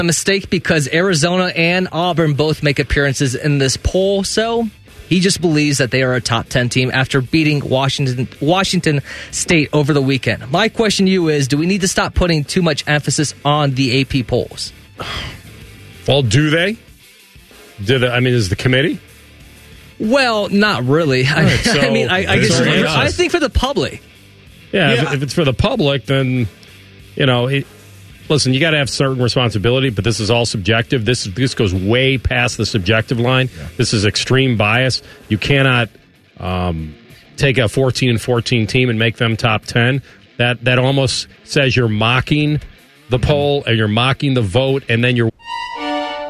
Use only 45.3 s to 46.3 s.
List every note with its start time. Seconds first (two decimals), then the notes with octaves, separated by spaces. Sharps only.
45.44 A#5 B5
45.76 D4 A#4 F#5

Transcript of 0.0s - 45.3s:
a mistake because Arizona and Auburn both make appearances in this poll, so he just believes that they are a top 10 team after beating Washington Washington State over the weekend. My question to you is, do we need to stop putting too much emphasis on the AP polls? Well, do they? Did I mean is the committee? Well, not really. I, right, so I mean, I, I guess already I think for the public. Yeah, Yeah. If, if it's for the public, then you know, it, listen, you got to have certain responsibility, but this is all subjective. This this goes way past the subjective line. This is extreme bias. You cannot um, take a 14 and 14 team and make them top 10. That that almost says you're mocking the poll and you're mocking the vote, and then you're